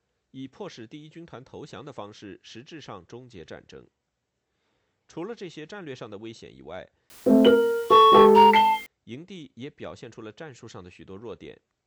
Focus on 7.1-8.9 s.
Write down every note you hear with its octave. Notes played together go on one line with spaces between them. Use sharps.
A3 C4
A#4 F#7
A4 C#6
G#3 G4 A4
A#5
A5 C7 G7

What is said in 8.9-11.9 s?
营地也表现出了战术上的许多弱点。